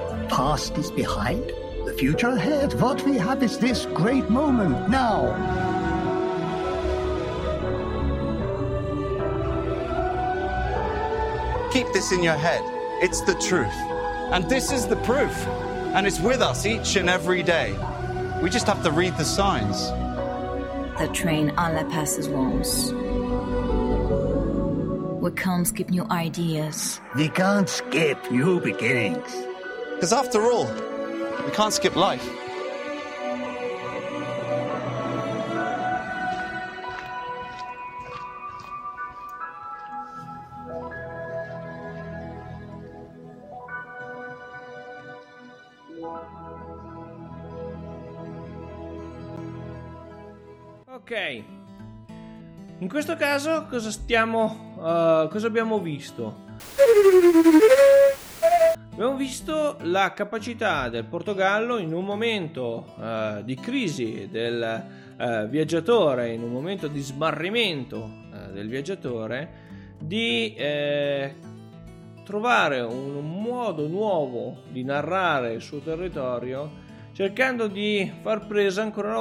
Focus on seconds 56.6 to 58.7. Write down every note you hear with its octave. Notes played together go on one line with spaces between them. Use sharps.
C#5
A#4
G#4
G4
F#4
F4
E4
E4
D#4
A4
C5
C#5
E5
F5
E5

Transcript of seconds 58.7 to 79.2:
Abbiamo visto la capacità del Portogallo in un momento uh, di crisi del uh, viaggiatore, in un momento di smarrimento del viaggiatore, di eh, trovare un modo nuovo di narrare il suo territorio cercando di far presa ancora una